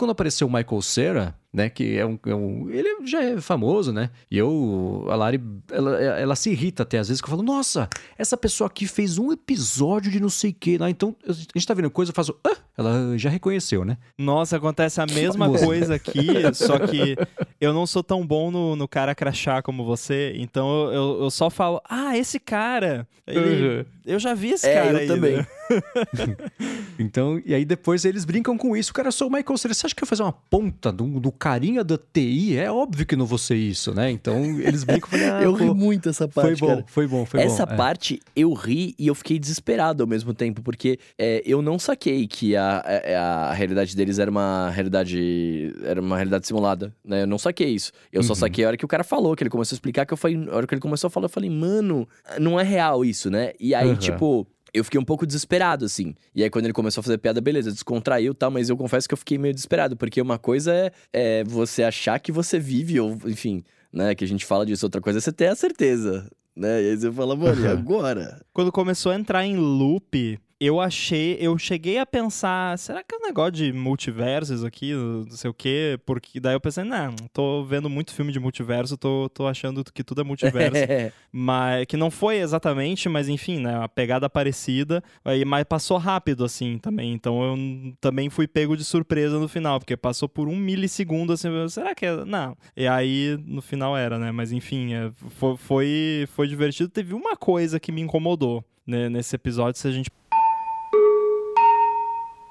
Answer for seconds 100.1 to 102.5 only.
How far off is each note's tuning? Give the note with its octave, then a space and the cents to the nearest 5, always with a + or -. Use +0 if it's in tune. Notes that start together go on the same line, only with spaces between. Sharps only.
A5 +25
G#4 +25
A#5 -20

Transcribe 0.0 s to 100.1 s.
quando apareceu o Michael Cera, né, que é um, é um- Ele já é famoso, né? E eu... A Lari, ela, ela se irrita até às vezes, que eu falo, nossa, essa pessoa aqui fez um episódio de não sei o quê. lá então, a gente tá vendo coisa, eu faço, ah, ela já reconheceu, né? Nossa, acontece a mesma famoso. coisa aqui, só que eu não sou tão bom no, no cara crachá como você, então eu, eu, eu só falo, ah, esse cara, ele- Uhum. eu já vi esse É, cara eu aí, também. né? Então, e aí depois eles brincam com isso. Cara, eu sou o Michael Cera. Você acha que eu ia fazer uma ponta do, do carinha da TI? É óbvio que não vou ser isso, né? Então eles brincam. Falei, ah, eu pô, ri muito essa parte, Foi bom, cara. foi bom, foi Essa bom. é. parte eu ri e eu fiquei desesperado ao mesmo tempo, porque é, eu não saquei que a, a, a realidade deles era uma realidade. Era uma realidade simulada, né? Eu não saquei isso. Eu só Uhum. saquei a hora que o cara falou, que ele começou a explicar, que eu falei. A hora que ele começou a falar, eu falei, mano, não é real isso, né? E aí, Uhum. tipo. Eu fiquei um pouco desesperado, assim. E aí, quando ele começou a fazer piada, beleza, descontraiu e tal, mas eu confesso que eu fiquei meio desesperado, porque uma coisa é, é você achar que você vive, ou enfim, né, que a gente fala disso, outra coisa é você ter a certeza, né? E aí você fala, mano, e agora? Quando começou a entrar em loop, eu achei, eu cheguei a pensar, será que é um negócio de multiversos aqui, não sei o quê? Porque daí eu pensei, não, tô vendo muito filme de multiverso, tô, tô achando que tudo é multiverso. Mas que não foi exatamente, mas enfim, né, uma pegada parecida, aí mas passou rápido assim também, então eu também fui pego de surpresa no final, porque passou por um milissegundo assim, será que é? Não. E aí no final era, né, mas enfim, é, foi, foi foi divertido, teve uma coisa que me incomodou né, nesse episódio, se a gente